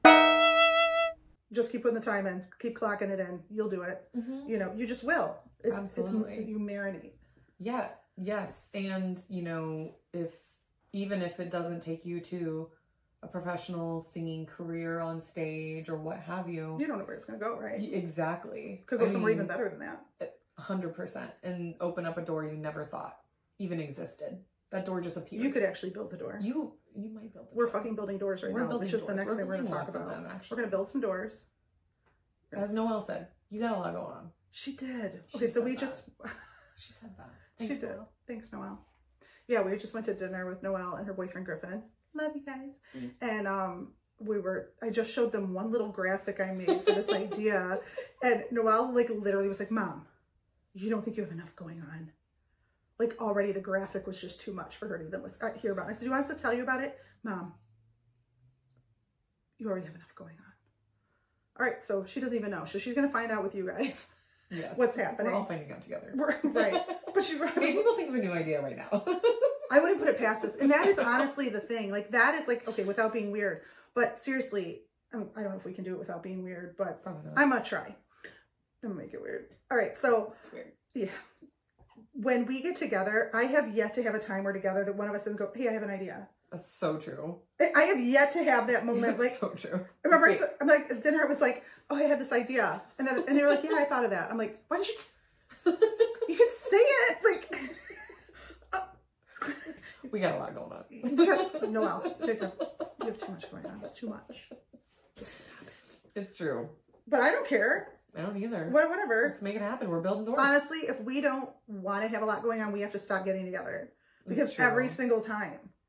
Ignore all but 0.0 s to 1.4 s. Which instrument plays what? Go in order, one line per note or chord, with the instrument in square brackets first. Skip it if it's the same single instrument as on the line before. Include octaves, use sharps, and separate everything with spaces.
[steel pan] D#4 F#5 D#6 [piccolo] E5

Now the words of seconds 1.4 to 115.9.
just keep putting the time in, keep clocking it in, you'll do it. hmm You know, you just will. It's, Absolutely. It's, you marinate. Yeah, yes. And, you know, if even if it doesn't take you to a professional singing career on stage or what have you, You don't know where it's going to go, right? exactly. Could go I somewhere mean, even better than that. 100% and open up a door you never thought even existed. That door just appeared. You could actually build the door. you you might build the We're door. fucking building doors right We're now. building It's just the doors. next We're thing we're building talk about. them, actually. We're going to build some doors. As Noelle said, you got a lot going on. She did. She Okay, so we that. just She said that. she Thanks, did. Noelle. Thanks, Noelle. Yeah, we just went to dinner with Noelle and her boyfriend Griffin. Love you guys. And um we were I just showed them one little graphic I made for this idea. And Noelle like literally was like, Mom, you don't think you have enough going on. Like already the graphic was just too much for her to even listen, uh, hear about. I said, Do you want us to tell you about it? Mom, you already have enough going on. All right, so she doesn't even know. So she's gonna find out with you guys. Yes. What's happening? We're all finding out together. We're- right. But she Maybe we'll think of a new idea right now. I wouldn't put it past us. And that is honestly the thing. Like that is like okay, without being weird. But seriously, I don't know if we can do it without being weird, but. I'm gonna try. I'm gonna make it weird. All right, so yeah, when we get together, I have yet to have a time where together that one of us doesn't go, "Hey, I have an idea." That's so true. I have yet to have that moment. That's Like, so true. I remember, Wait, I'm like at dinner. I was like, "Oh, I had this idea," and then and they were like, "Yeah, I thought of that." I'm like, "Why didn't you?" s- You could say it like. we got a lot going on. Got- Noelle, you have too much going on. It's too much. Just it. It's true. But I don't care. I don't either. What, whatever. Let's make it happen. We're building doors. Honestly, if we don't want to have a lot going on, we have to stop getting together because every single time,